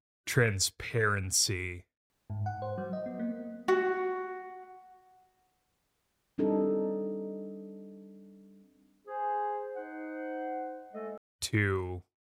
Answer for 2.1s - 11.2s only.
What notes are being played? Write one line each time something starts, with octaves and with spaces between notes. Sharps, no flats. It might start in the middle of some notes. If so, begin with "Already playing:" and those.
G#2
F#5
C5
F#3
D#5
B3
A#3
F#4
G3 C4 D4 D#4 G4 A4
G#4 C5
D#4 C5 F#5
G#3 A3 A4 D#5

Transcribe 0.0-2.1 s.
transparency